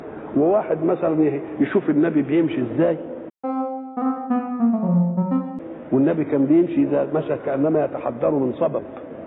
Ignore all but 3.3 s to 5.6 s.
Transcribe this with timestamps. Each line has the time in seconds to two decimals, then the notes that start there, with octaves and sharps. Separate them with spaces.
3.43 C4
3.97 B3
4.01 C4
4.30 B3
4.60 A#3
4.73 A3
4.83 F#3
4.88 F3
5.17 F#3
5.31 C4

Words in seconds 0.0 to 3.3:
وواحد مثلا يشوف النبي بيمشي إزاي؟